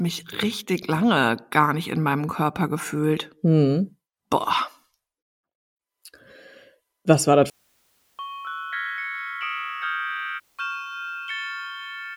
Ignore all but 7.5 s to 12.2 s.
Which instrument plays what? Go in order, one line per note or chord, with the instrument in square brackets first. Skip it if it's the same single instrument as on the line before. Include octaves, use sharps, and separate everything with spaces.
[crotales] C#6 G7
E6 F#6
F6 G#6 A#6 B6 C#7
C#7
D#6 C#7 D7 E7 F#7
D#6 F6 G6 G#6 C#7
C#6 F6 G6 E7
A6 C#7 G7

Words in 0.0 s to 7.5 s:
mich richtig lange gar nicht in meinem Körper gefühlt. Hm. Boah. Was war das